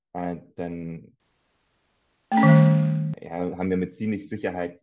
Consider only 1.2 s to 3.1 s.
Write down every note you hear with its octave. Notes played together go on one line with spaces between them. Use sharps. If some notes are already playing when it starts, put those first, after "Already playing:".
A3
C#4
D#3
G3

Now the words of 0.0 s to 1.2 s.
äh, dann